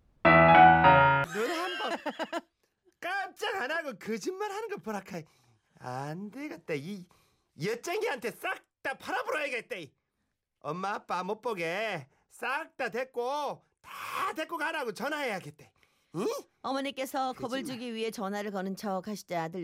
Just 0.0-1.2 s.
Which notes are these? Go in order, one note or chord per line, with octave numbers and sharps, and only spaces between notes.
E2 E5
G#5
E2 F#5
C#3 A#5